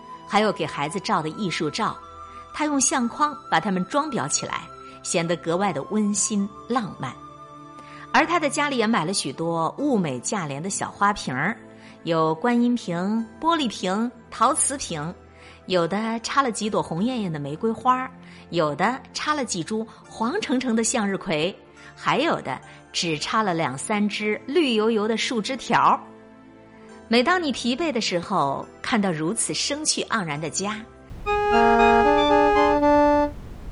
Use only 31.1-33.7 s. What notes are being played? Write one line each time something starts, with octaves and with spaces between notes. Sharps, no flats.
G#4 D#6
A#3 F6
G#4 D#6
D4
D6
G#4
D4 C6
D4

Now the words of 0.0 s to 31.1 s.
还有给孩子照的艺术照。他用相框把它们装裱起来。显得格外的温馨浪漫，而他的家里也买了许多物美价廉的小花瓶儿，有观音瓶、玻璃瓶、陶瓷瓶，有的插了几朵红艳艳的玫瑰花，有的插了几株黄澄澄的向日葵，还有的只插了两三枝绿油油的树枝条。每当你疲惫的时候，看到如此生气盎然的家，